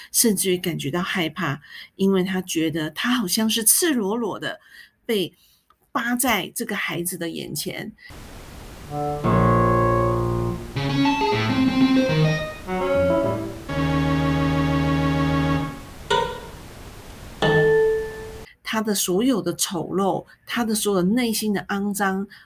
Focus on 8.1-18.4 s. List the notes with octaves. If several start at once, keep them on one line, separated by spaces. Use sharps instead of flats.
D3
A#1 C#5
C#3
C#4
A5
G#4
A2
C4
C4
C4
C5
D#3
D#5
F#3
C#4
F2
E4
A2 G3 E4
D#2 C#3 C#4
A#4 B4
D#3 A4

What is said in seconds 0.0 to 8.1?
甚至于感觉到害怕，因为他觉得他好像是赤裸裸的被扒在这个孩子的眼前，